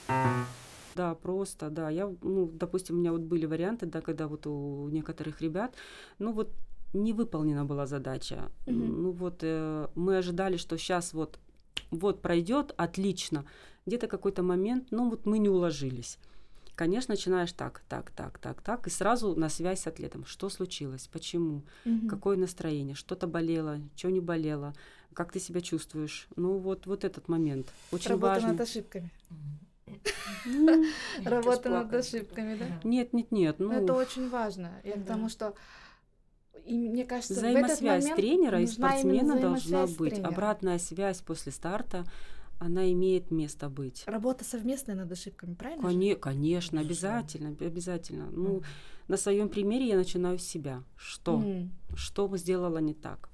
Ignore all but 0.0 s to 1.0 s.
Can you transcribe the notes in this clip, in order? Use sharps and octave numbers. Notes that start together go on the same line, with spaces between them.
C3
B2